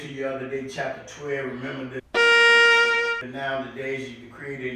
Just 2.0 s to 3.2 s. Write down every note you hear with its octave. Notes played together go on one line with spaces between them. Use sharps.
A#4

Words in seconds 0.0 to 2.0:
to you the other day, chapter 12. Remember